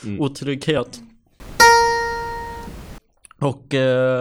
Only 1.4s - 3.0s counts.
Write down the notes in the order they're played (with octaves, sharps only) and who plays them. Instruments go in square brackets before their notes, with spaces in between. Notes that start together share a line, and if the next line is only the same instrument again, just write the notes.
[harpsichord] A#4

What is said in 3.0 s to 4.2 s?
Och,